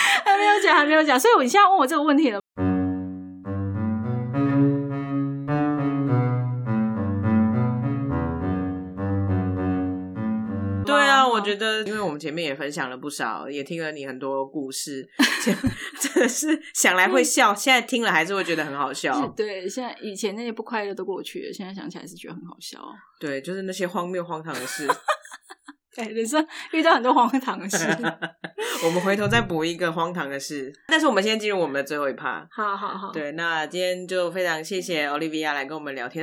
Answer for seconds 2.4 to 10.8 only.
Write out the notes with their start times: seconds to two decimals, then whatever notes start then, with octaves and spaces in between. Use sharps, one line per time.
2.57 F#2
3.45 G2
3.75 A2
4.03 B2
4.33 C#3
4.90 C#3
5.48 D3
5.77 C#3
6.07 B2
6.66 A2
6.95 G2
7.23 A2
7.52 B2
7.82 C#3
8.10 E2
8.40 F#2
8.98 G2
9.28 F#2
9.56 F#2
10.15 A2
10.44 G2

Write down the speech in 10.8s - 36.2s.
对啊，我觉得，因为我们前面也分享了不少，也听了你很多故事，真的是想来会笑，现在听了还是会觉得很好笑。对，现在以前那些不快乐都过去了，现在想起来是觉得很好笑。对，就是那些荒谬荒唐的事。对，人生遇到很多荒唐的事，我们回头再补一个荒唐的事。但是我们先进入我们的最后一趴。好好好。对，那今天就非常谢谢 Olivia 来跟我们聊天。